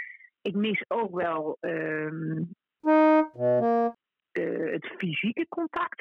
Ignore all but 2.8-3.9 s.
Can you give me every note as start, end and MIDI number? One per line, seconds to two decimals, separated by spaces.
2.86 3.20 63
3.36 3.59 47
3.59 3.87 58